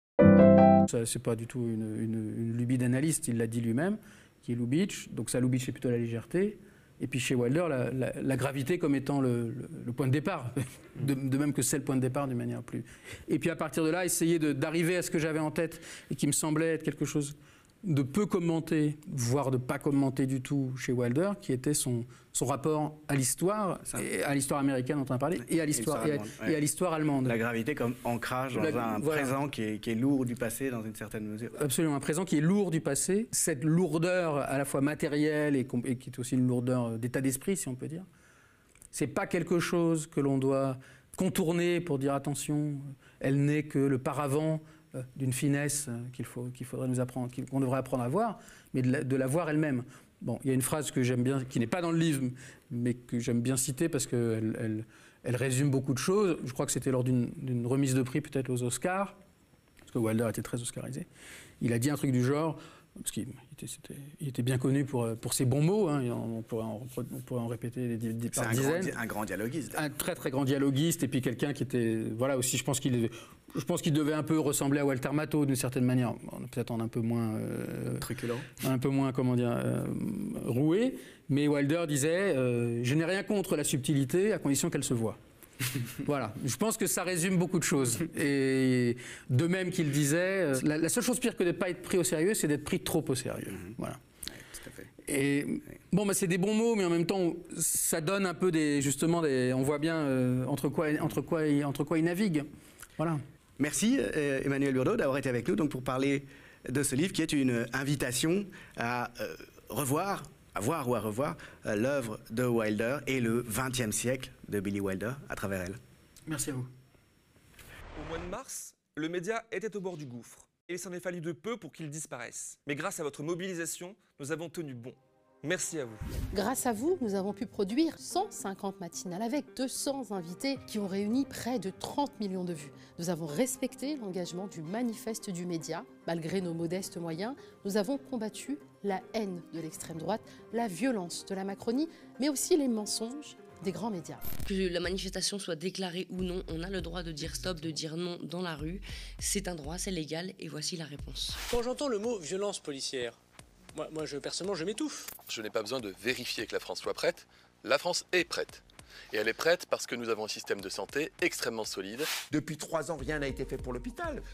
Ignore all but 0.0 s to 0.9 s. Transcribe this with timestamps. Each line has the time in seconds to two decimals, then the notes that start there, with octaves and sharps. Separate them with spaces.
0.19 G2 E3 G3 C4 B4 D5
0.39 C5 E5
0.58 E5 G5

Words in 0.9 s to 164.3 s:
Ça, c'est pas du tout une lubie d'analyste, il l'a dit lui-même, qui est Lubitsch. Donc ça, Lubitsch, c'est plutôt la légèreté. Et puis chez Wilder, la, gravité comme étant le, point de départ, de, de même que c'est le point de départ d'une manière plus. Et puis à partir de là, essayer d'arriver à ce que j'avais en tête et qui me semblait être quelque chose de peu commenté, voire de pas commenté du tout chez Wilder, qui était son, son rapport à l'histoire, à l'histoire américaine dont on a parlé, et à l'histoire et à- allemande, et à allemande. La gravité comme ancrage dans La- un voilà. présent qui est, qui est lourd du passé dans une certaine mesure. Absolument, un présent qui est lourd du passé, cette lourdeur à la fois matérielle et, et qui est aussi une lourdeur d'état d'esprit, si on peut dire. C'est pas quelque chose que l'on doit contourner pour dire attention, elle n'est que le paravent euh, d'une finesse euh, qu'il faudrait nous apprendre, qu'on devrait apprendre à voir, mais de la, voir elle-même. Bon, il y a une phrase que j'aime bien, qui n'est pas dans le livre, mais que j'aime bien citer parce qu'elle elle, elle résume beaucoup de choses. Je crois que c'était lors d'une remise de prix peut-être aux Oscars, parce que Wilder était très oscarisé. Il a dit un truc du genre, parce qu'il était, il était bien connu pour, pour ses bons mots, hein, on, pourrait en, repro- on pourrait en répéter des, des, par un, grand, dizaines. di- un grand dialoguiste. Un très très grand dialoguiste et puis quelqu'un qui était voilà aussi je pense qu'il je pense qu'il devait un peu ressembler à Walter Matthau d'une certaine manière peut-être en un peu moins euh, Truculent. un peu moins comment dire euh, roué mais Wilder disait euh, je n'ai rien contre la subtilité à condition qu'elle se voit voilà, je pense que ça résume beaucoup de choses. Et de même qu'il disait, euh, la, la seule chose pire que de ne pas être pris au sérieux, c'est d'être pris trop au sérieux. Voilà. Tout à fait. Et bon, bah, c'est des bons mots, mais en même temps, ça donne un peu des, justement, des, on voit bien euh, entre quoi, entre quoi, il- entre quoi il navigue. Voilà. Merci euh, Emmanuel Burdeau d'avoir été avec nous donc, pour parler de ce livre qui est une invitation à euh, revoir, à voir ou à revoir euh, l'œuvre de Wilder et le XXe siècle de Billy Wilder à travers elle. Merci à vous. Au mois de mars, le média était au bord du gouffre. Et il s'en est fallu de peu pour qu'il disparaisse. Mais grâce à votre mobilisation, nous avons tenu bon. Merci à vous. Grâce à vous, nous avons pu produire 150 matinales avec 200 invités qui ont réuni près de 30 millions de vues. Nous avons respecté l'engagement du manifeste du média. Malgré nos modestes moyens, nous avons combattu la haine de l'extrême droite, la violence de la Macronie, mais aussi les mensonges des grands médias. Que la manifestation soit déclarée ou non, on a le droit de dire stop, de dire non dans la rue. C'est un droit, c'est légal, et voici la réponse. Quand j'entends le mot violence policière, moi, moi je, personnellement, je m'étouffe. Je n'ai pas besoin de vérifier que la France soit prête. La France est prête. Et elle est prête parce que nous avons un système de santé extrêmement solide. Depuis trois ans, rien n'a été fait pour l'hôpital.